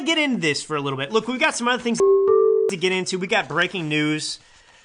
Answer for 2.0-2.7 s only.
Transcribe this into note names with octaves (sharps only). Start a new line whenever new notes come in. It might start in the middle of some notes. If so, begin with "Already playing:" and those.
Already playing: G4
A4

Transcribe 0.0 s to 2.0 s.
get into this for a little bit. Look, we've got some other things